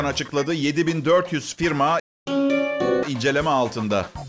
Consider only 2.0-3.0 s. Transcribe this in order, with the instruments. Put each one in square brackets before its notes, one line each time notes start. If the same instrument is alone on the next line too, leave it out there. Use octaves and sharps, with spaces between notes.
[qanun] C#4
D5
[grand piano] G3 B3 C4 [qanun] F#4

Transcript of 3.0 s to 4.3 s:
inceleme altında.